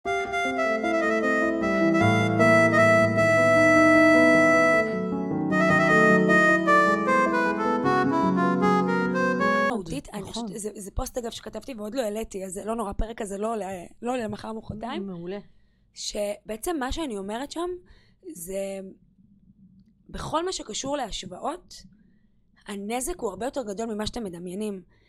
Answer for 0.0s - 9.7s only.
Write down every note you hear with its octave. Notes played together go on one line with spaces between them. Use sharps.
G4 F5
G4
F5
C4
E5
A3
E4 F5
E5
A3 D#5
E5
C4 D#5
E4
G3 E5
E3
E5
A2 F5
E3
A#3 E5
G3
D#5
A2 E5
A2
D#3 E5
B3
D#4
D#4
D#4
B3
D#3
B3
A3
F#3
C#4
D#3
F#3 D#5
E5
D#3 D#5
E5
A3 D#5
F#3
E4 D#5
E4
A4 D5
G#3
B3 C5
E4
B4
G#3
A4
B3
C#3 F#4
C#3
E4
F#3
F4
B3
F#3 G#4
B3
A#4
B3
C5
B3
G#3 C#5